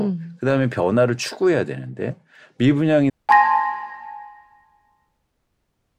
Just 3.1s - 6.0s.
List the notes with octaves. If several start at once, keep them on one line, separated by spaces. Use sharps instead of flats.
G#5 A5 C6 G#6 A#6